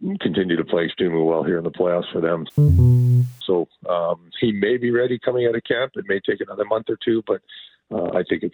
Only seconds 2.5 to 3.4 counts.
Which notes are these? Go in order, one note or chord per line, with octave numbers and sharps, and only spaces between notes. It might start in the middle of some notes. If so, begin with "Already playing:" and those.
D3
F2
B2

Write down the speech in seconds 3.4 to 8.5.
So um, he may be ready coming out of camp. It may take another month or two, but uh, I think at